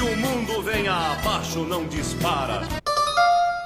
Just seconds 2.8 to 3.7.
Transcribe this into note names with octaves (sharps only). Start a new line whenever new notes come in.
D5
D5
D#6
F5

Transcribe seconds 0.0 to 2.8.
o mundo venha abaixo, não dispara